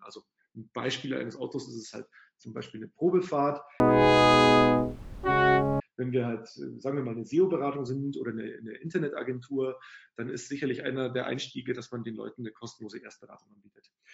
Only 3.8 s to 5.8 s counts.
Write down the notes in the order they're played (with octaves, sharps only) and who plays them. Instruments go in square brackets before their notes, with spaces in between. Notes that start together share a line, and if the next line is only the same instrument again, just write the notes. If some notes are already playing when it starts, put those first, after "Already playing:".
Already playing: [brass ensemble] B2 G#3 B3 D#4
G#4
C#3 G#3 C#4 F#4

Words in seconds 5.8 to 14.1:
Wenn wir halt, sagen wir mal, eine SEO-Beratung sind oder eine, eine, Internetagentur, dann ist sicherlich einer der Einstiege, dass man den Leuten eine kostenlose Erstberatung anbietet.